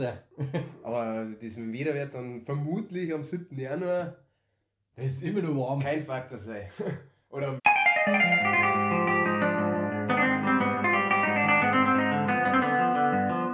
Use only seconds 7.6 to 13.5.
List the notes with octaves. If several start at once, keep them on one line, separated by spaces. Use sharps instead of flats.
G#5
G5
F5
D#5
G#3 D5
G5
F5
F3
F5
G#2 G4
G#2 F4
G4
G#2
F3
G#2 G4
G#2 D#4
F3 D4
G#2
G#2
G#2
D#3 B3
D4
G#2 C4
G3 C4
G#2 B3
G#2
F4
G3 G4
G#2 G4
G#2 D#4
D4
D#3
D4
G#2 B3
C4
G#2
C4
G#2 D#4
D3
F3 B3
G2 B3
C4
D3 B3
F3
D3
G2
F3